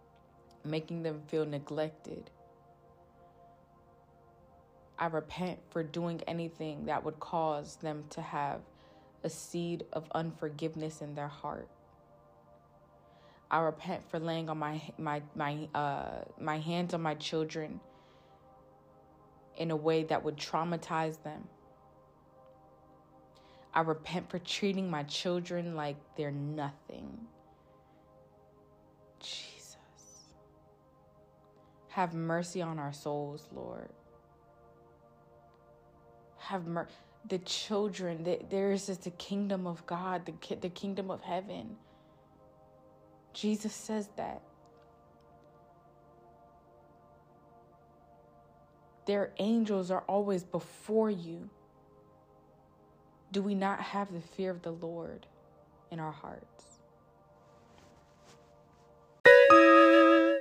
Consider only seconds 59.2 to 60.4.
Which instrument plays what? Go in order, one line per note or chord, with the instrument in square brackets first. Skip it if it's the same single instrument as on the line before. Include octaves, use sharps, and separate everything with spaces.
[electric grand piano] B4 A#6 [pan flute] C#5
[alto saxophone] E4 [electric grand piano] D#6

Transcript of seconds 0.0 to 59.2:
making them feel neglected. I repent for doing anything that would cause them to have a seed of unforgiveness in their heart. I repent for laying on my my my uh my hands on my children in a way that would traumatize them. I repent for treating my children like they're nothing. Jesus. Have mercy on our souls, Lord. Have mercy. The children, the, there is just the kingdom of God, the, the kingdom of heaven. Jesus says that. Their angels are always before you. Do we not have the fear of the Lord in our hearts?